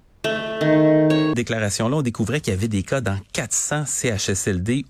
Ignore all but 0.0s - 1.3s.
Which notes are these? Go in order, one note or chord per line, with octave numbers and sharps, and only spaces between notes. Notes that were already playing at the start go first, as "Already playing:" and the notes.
A3
D#3
C#5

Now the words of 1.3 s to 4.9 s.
déclaration-là, on découvrait qu'il y avait des cas dans 400 CHSLD